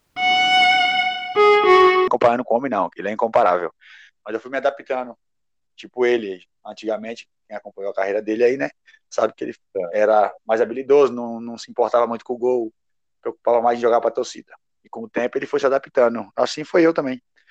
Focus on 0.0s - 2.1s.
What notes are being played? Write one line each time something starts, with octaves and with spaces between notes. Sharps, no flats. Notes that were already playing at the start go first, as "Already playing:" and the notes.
F#5
G#4
F#4